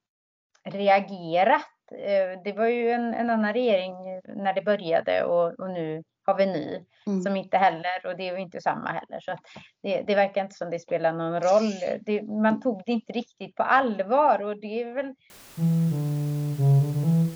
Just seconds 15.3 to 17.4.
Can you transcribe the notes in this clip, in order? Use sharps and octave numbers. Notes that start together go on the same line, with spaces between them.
E3
D3
C#3
D3
D3
E3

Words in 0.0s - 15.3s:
reagerat. Det var ju en, en, annan regering när det började och, och nu har vi ny mm. som inte heller, och det är ju inte samma heller. Så det, det, verkar inte som det spelar någon roll. Det, man tog det inte riktigt på allvar och det är väl